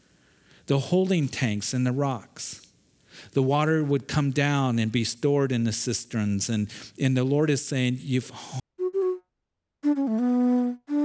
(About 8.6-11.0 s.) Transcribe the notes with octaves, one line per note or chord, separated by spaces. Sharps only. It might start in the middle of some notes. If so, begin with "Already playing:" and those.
F#4
G4
F#4
D4
C#4
A3
B3
D4